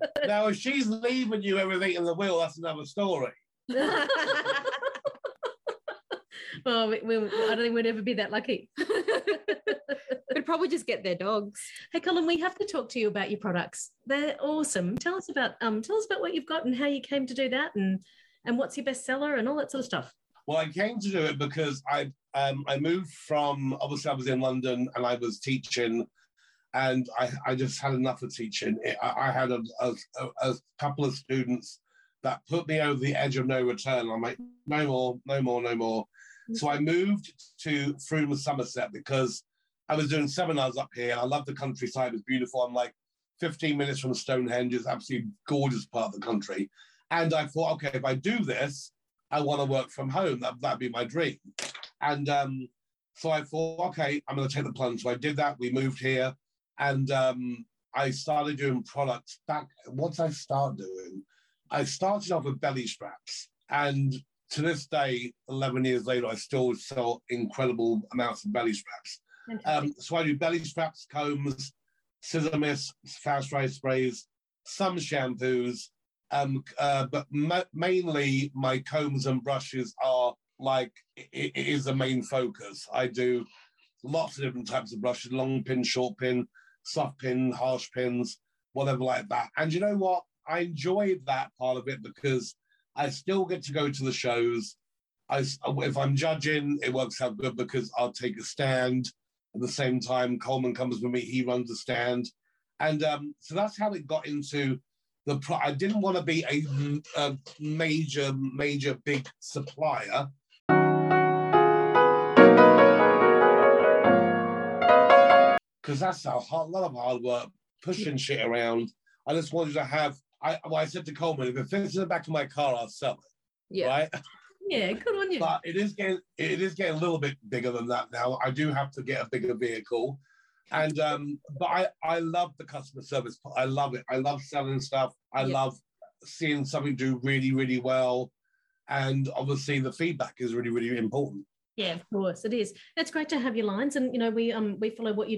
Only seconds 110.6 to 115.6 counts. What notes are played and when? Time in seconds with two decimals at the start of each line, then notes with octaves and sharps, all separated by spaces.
110.69 D#3 F#3 C#4 F#4
111.11 F#4
111.53 F4 G#4
111.95 G#4 B4
112.37 B2 F#3 A#3 D#4 A#4 C#5
112.57 B4 D#5
112.78 A#4 C#5
112.99 G#4 B4
113.20 F#4 A#4
113.41 G#4 B4
113.58 D#5
113.62 A#4 C#5
113.79 C#5
113.83 B4 D#5
114.04 G#2 F3 A#3 C#5 F5
114.82 F5
114.88 B4 D#5
115.10 C#5 F5
115.30 C#5 F5